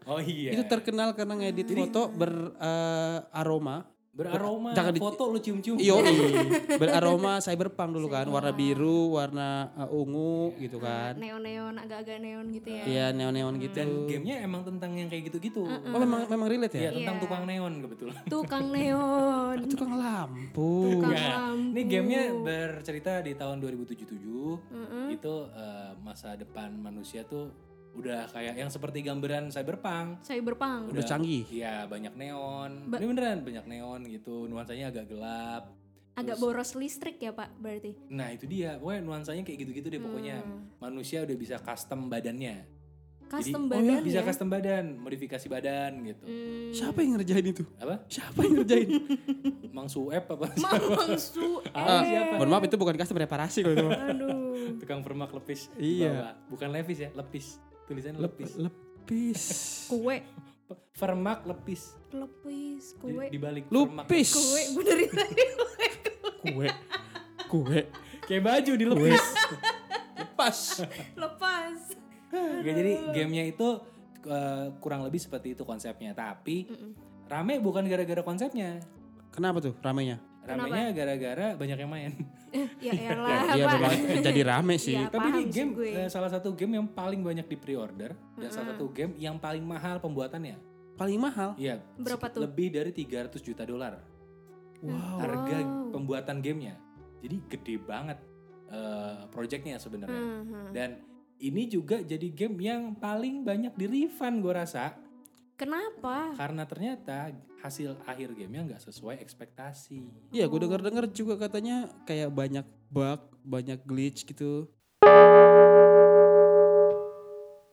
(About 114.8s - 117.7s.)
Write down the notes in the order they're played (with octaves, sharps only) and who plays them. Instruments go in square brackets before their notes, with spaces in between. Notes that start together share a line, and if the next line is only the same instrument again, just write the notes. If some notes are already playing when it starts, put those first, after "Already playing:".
[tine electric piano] G#4 D5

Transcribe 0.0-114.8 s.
Oh iya. Itu terkenal karena ngedit foto beraroma. Beraroma. Jangan di- foto lu cium-cium. Iyo, beraroma cyberpunk dulu kan, warna biru, warna uh, ungu gitu kan. neon-neon agak-agak neon gitu ya. Iya, neon-neon gitu. Dan gamenya emang tentang yang kayak gitu-gitu. Oh, memang memang relate Iya, ya? tentang Iya. tukang neon kebetulan. Tukang neon. Tukang lampu. Tukang Ya, lampu. ini gamenya bercerita di tahun 2077. Itu eh, masa depan manusia tuh udah kayak yang seperti gambaran cyberpunk. Cyberpunk. Udah canggih. Iya, banyak neon. Ba- ini beneran banyak neon gitu. Nuansanya agak gelap. Agak boros listrik ya pak berarti. Nah, itu dia. Pokoknya nuansanya kayak gitu-gitu deh pokoknya. Hmm. Manusia udah bisa custom badannya. Custom Jadi- badan Bisa ya. custom badan, modifikasi badan gitu. Hmm. Siapa yang ngerjain itu? Apa? Siapa yang ngerjain? Mang Sueb apa? Mamang su. Ah, siapa? Mohon maaf itu bukan custom reparasi kalau itu. Aduh. Tukang permak lepis. Iya. Bukan levis ya, lepis. Tulisannya Lep- lepis. lepis. Kue. Permak lepis. Lepis. Kue. di balik permak Lupis. Kue. Benerin tadi. Kue. Kue. Kayak baju dilepis. Lepas. Lepas. Oke, jadi gamenya itu eh, kurang lebih seperti itu konsepnya. Tapi rame bukan gara-gara konsepnya. Kenapa tuh ramenya? Ramenya gara-gara banyak yang main. ya elah Iya memang jadi rame sih. Iya. Tapi ini game gue. eh, salah satu game yang paling banyak di pre-order dan salah satu game yang paling mahal pembuatannya. Paling mahal. Iya. Berapa tuh? Lebih dari 300 juta dolar. Wow. Harga Wow. pembuatan gamenya. Jadi gede banget eh projectnya sebenarnya. Hmm. Dan ini juga jadi game yang paling banyak di refund gue rasa. Kenapa? Karena ternyata hasil akhir gamenya nggak sesuai ekspektasi. Iya, gue denger-denger juga katanya kayak banyak bug, banyak glitch gitu.